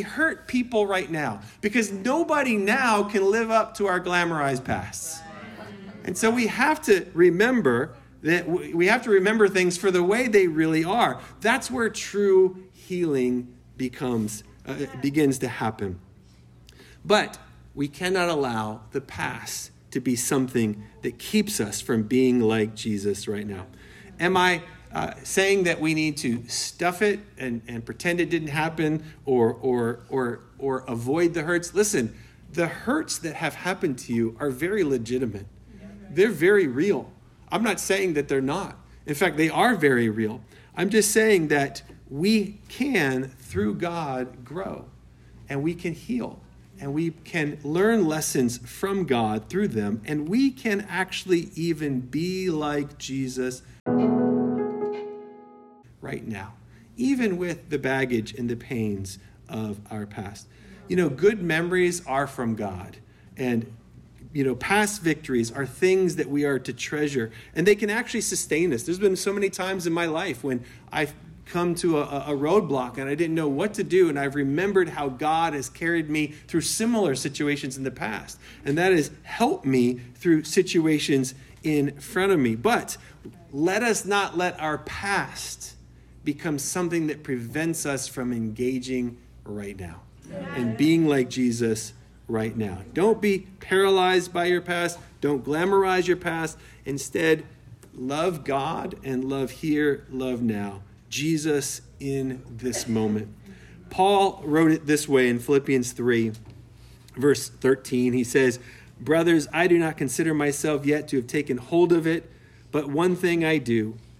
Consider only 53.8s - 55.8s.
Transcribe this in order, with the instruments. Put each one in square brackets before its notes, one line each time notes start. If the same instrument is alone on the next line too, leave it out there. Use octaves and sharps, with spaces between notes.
[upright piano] E2 B2 G#3 [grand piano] B3
[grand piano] A3
B3
F#4
G#4
G#4